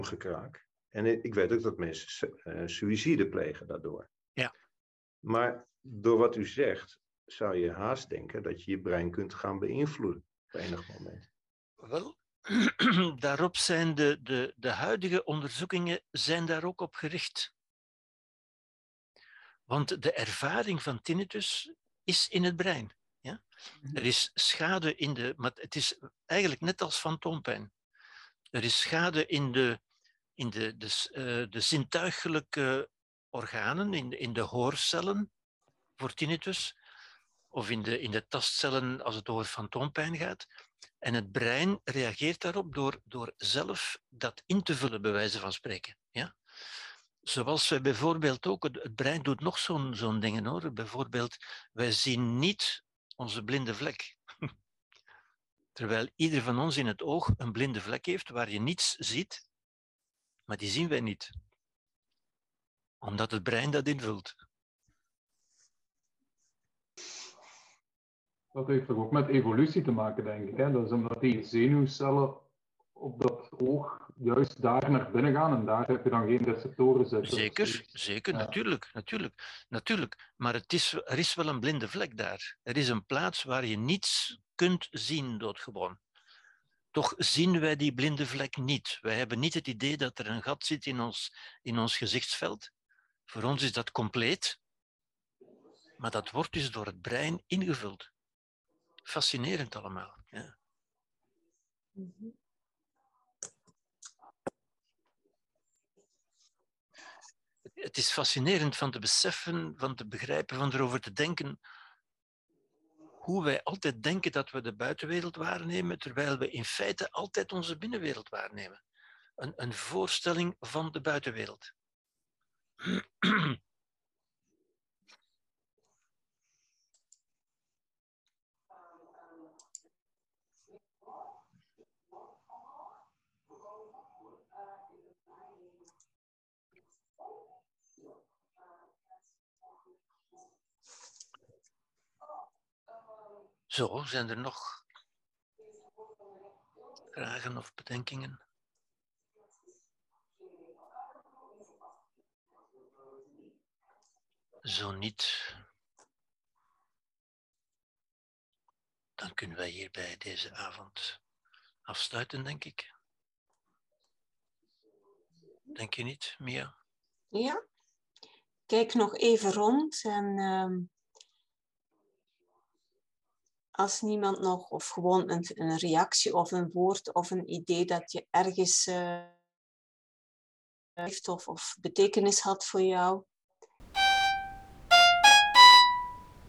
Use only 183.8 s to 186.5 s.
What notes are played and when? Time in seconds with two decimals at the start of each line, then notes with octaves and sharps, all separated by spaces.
183.97 G5
184.91 F5
185.24 G#5
185.56 B5